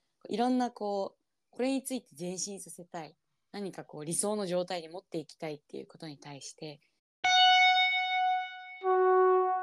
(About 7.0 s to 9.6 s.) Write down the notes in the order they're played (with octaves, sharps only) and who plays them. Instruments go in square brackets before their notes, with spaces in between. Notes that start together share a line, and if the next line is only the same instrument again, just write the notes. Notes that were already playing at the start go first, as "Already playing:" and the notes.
[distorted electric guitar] F#5
[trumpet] F#4